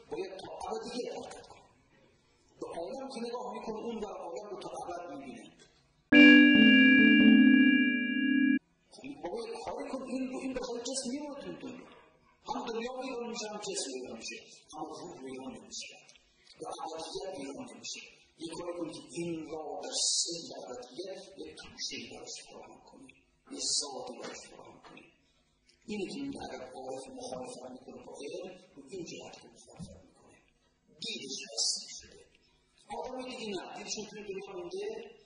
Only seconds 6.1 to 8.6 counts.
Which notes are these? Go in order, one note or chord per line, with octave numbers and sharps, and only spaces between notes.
B3 D4 G#6 D7 F7
A3 C4
A3
A3 C4